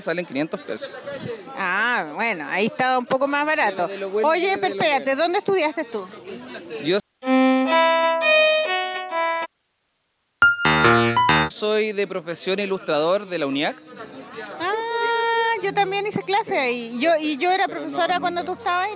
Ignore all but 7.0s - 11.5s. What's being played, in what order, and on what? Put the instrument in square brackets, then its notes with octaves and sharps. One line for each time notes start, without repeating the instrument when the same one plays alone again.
[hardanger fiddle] C4
E4
D#5
F#4
E4
[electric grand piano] F6
D#2
A#2
B5
D#2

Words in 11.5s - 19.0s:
soy de profesión ilustrador de la UNIAC. Ah, yo también hice clase ahí. Yo, y yo era profesora cuando tú estabas ahí,